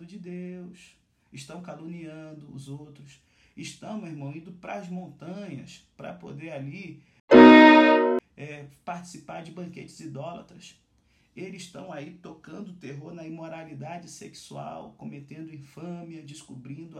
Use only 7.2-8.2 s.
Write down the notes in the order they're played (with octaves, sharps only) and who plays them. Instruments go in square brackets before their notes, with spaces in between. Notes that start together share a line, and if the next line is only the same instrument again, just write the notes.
[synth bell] B3 F#4 A#4 C#5 [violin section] D#4